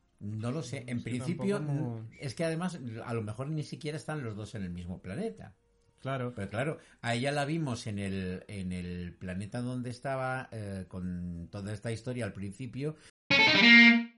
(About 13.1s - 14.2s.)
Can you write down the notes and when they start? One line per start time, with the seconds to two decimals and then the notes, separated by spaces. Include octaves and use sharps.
13.31 C#4
13.39 A4
13.47 D#4
13.55 G3
13.63 A#3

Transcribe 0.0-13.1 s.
No lo sé. En Sí, principio, tampoco es que además, a lo mejor ni siquiera están los dos en el mismo planeta. Claro, Pero claro, a ella la vimos en el, en el planeta donde estaba eh, con toda esta historia al principio,